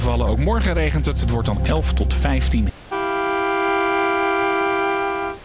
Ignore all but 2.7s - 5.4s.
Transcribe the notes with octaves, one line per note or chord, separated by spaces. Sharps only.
E4 G4 F5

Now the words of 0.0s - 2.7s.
vallen. Ook morgen regent het. Het wordt dan 11 tot 15